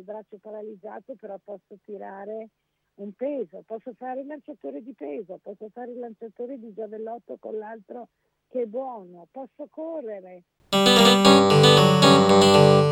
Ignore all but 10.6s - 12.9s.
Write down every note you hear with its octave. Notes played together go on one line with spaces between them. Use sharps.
G3
B3
G3 A#3
B3
G2 C#4
D3
B3
F#3
G2 C#4
G2
D4
D3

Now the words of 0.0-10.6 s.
il braccio paralizzato, però posso tirare un peso, posso fare il lanciatore di peso, posso fare il lanciatore di giavellotto con l'altro che è buono, posso correre,